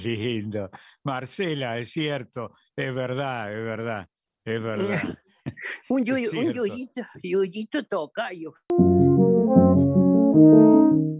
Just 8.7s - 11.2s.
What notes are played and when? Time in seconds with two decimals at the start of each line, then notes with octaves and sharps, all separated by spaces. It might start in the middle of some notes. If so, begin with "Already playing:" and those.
Already playing: F4
8.78 F#2
8.99 C#3
9.17 F#3 A#3
9.37 A3
9.47 C4
9.56 F#2
9.75 C#3 C#4
9.95 F#3
10.14 A3
10.33 D#3 D#4
10.52 A3
10.72 C#4
10.91 D#3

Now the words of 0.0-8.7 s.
lindo. Marcela, es cierto, es verdad, es verdad, es verdad. un, yuyito, yuyito tocayo,